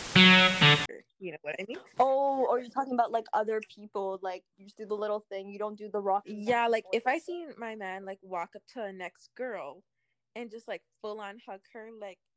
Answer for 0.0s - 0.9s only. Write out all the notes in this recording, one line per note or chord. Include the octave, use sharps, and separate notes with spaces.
F#3
D3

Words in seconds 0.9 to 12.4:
you know what I mean? Oh, or you're talking about like other people, like you just do the little thing. You don't do the rock. Yeah, like if I see my man like walk up to a next girl and just like full on hug her, like